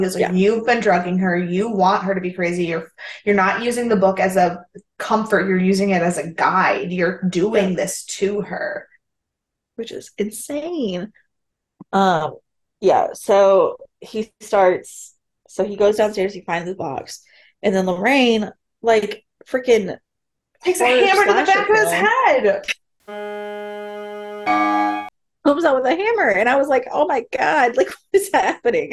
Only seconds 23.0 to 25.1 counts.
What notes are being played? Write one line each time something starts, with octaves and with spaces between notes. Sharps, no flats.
G#3
G#2 F#5 G#5 D6 C#7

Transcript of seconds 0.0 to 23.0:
He's like, yeah. "You've been drugging her. You want her to be crazy. You're you're not using the book as a comfort. You're using it as a guide. You're doing yeah. this to her." Which is insane. Um yeah, so he starts so he goes downstairs, he finds the box, and then Lorraine like freaking takes a hammer to the back of his head.